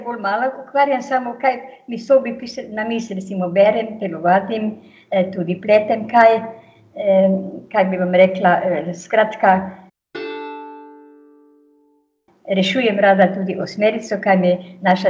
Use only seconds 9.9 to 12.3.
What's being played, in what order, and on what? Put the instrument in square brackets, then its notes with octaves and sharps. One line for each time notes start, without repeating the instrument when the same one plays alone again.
[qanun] D4 G4 A4 A5